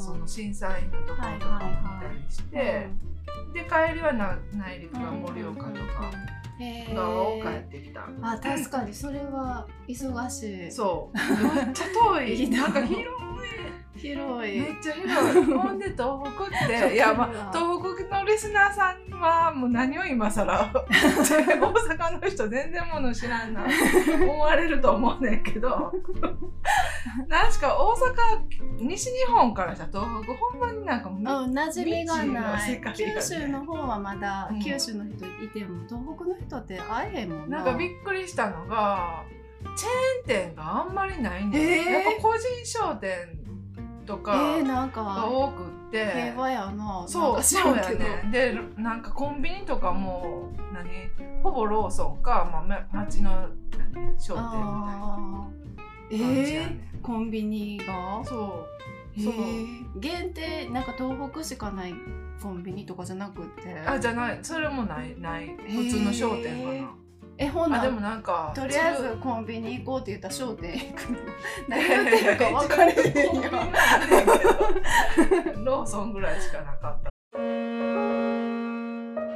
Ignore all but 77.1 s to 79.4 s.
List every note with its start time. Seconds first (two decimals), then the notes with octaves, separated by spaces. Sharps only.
77.35 A#3 C#5
77.80 C#5
77.95 G#4
78.10 C#5
79.17 D#5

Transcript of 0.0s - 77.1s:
その震災のところとか見たりして、で帰りはな内陸が盛岡とか。へ側を帰ーってきた、あ確かに。それは忙しい。そう。めっちゃ遠い。ななんか広い。広いめっちゃ広い。ほんで東北って。いやまあ東北のリスナーさんはもう何を今更。大阪の人全然もの知らんな。思われると思うねんけど。なんしか大阪西日本からしたら東北ほんまになんかもううん、馴染みがない、九州の方はまだ、うん。九州の人いても東北の人って会えへんもんななんかびっくりしたのがチェーン店があんまりないんだよ、えーやっぱ個人商店とか、が多くって、平和やなそうそうやねでなんかコンビニとかも何ほぼローソンか、まあ、町の商店みたいな感じやえー、コンビニがそうそうー、限定なんか東北しかないコンビニとかじゃなくて。あじゃない。それもない。ない。普通の商店かな、えほんでもなんかとりあえずコンビニ行こうって言ったら商店行くの。何やってるか分かれへんよローソンぐらいしかなかった。